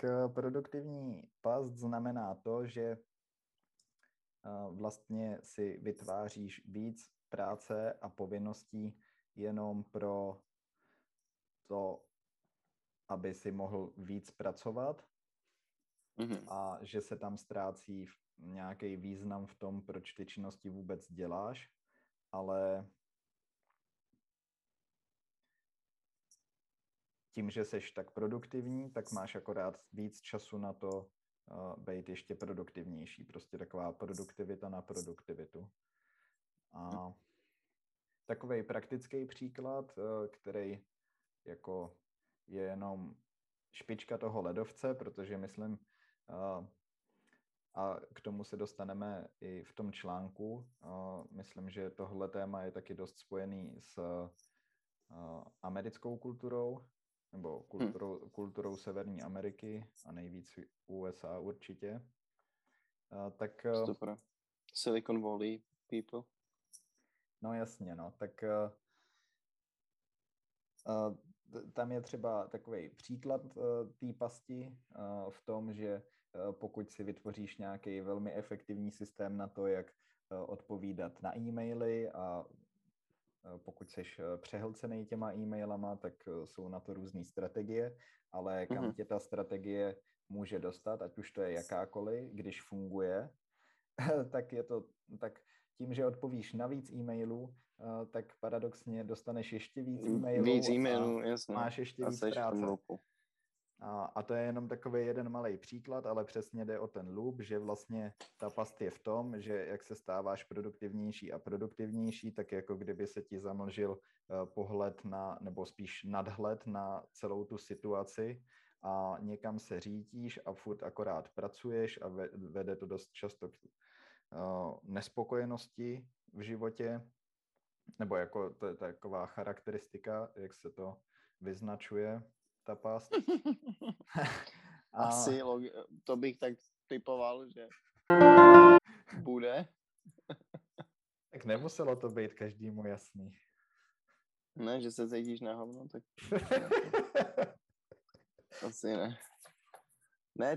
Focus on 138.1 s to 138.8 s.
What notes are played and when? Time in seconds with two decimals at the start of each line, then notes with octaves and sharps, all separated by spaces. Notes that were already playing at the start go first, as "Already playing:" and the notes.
Already playing: F3
138.21 D4
138.37 F4
138.54 F4